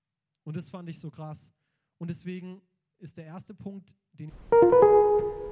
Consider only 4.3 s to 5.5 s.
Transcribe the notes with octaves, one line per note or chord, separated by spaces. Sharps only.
A#4
F4
B4
G#4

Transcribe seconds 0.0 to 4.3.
Und das fand ich so krass. Und deswegen ist der erste Punkt, den